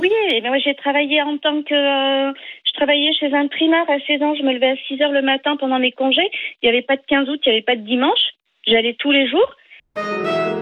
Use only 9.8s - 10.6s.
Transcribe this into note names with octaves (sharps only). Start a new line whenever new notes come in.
G#3 D#5
F#3
E3
F#3 E5
G#3
A#3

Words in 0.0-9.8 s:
Oui, eh ben, moi j'ai travaillé en tant que. euh, je travaillais chez un primeur à 16 ans. Je me levais à 6 heures le matin pendant mes congés. Il n'y avait pas de 15 août, il n'y avait pas de dimanche. J'allais tous les jours.